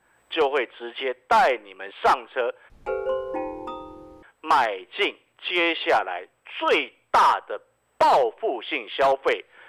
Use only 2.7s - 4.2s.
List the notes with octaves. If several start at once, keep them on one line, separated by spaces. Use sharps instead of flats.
G4 A4 B4 C5 F5 G#5
C5 C6
D#4 F4 G5 A5
A#5 D#6